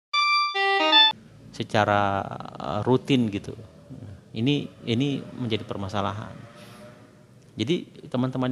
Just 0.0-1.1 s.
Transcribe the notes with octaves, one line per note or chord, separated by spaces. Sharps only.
D6
G4
D#4
A5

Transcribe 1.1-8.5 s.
secara rutin gitu. Ini ini menjadi permasalahan. Jadi teman-teman